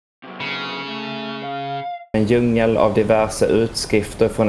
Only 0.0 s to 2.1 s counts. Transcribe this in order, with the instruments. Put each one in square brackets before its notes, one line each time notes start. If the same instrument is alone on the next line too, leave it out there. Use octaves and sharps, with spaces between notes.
[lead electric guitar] C3 F#3
[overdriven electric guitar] C#3
[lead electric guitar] A3
F5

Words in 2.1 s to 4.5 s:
en djungel av diverse utskrifter från